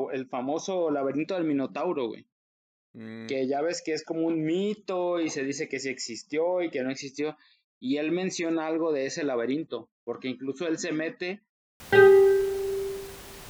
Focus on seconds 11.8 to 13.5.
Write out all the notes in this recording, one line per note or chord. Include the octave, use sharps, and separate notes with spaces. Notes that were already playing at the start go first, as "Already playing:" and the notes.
G4 G#4